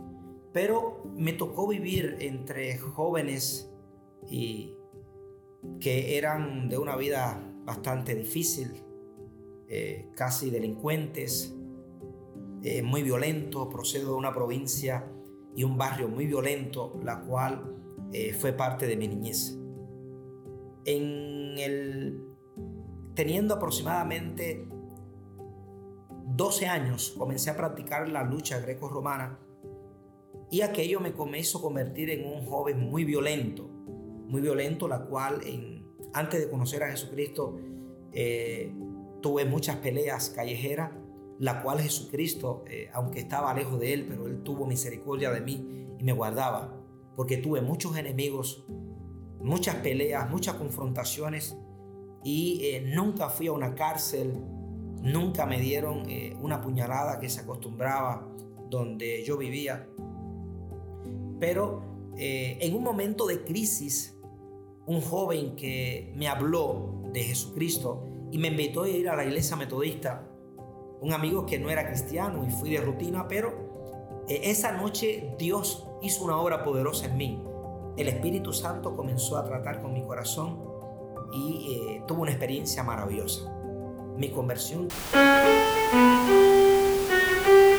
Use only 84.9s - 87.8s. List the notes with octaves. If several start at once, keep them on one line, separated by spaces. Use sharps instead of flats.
C#4
A4
B3
G4
F#4
G4